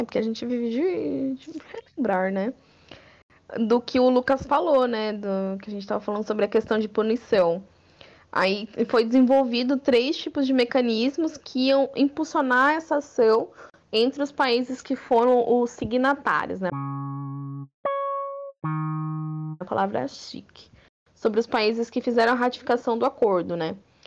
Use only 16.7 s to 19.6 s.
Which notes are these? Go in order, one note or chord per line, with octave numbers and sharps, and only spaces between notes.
C#3
C#5
D#3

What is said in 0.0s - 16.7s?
Porque a gente vive de, de relembrar, né? Do que o Lucas falou, né? Do que a gente tava falando sobre a questão de punição. Aí foi desenvolvido três tipos de mecanismos que iam impulsionar essa ação entre os países que foram os signatários, né?